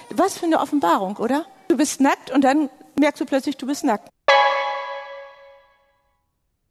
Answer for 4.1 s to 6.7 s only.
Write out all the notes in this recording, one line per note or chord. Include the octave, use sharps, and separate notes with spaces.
C#5 G#5 B5 C#6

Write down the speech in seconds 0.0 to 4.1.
Was für eine Offenbarung, oder? Du bist nackt und dann merkst du plötzlich, du bist nackt.